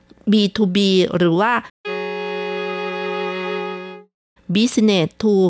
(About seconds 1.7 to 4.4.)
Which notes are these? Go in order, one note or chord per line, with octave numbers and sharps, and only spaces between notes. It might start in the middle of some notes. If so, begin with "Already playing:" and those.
F#3 G#4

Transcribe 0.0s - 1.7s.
B2B หรือว่า